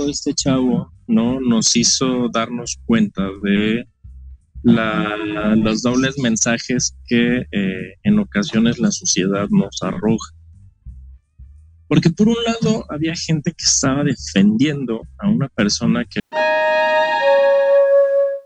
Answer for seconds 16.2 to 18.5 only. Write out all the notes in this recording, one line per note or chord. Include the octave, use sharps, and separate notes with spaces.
D#5 G#5 A#5
C#5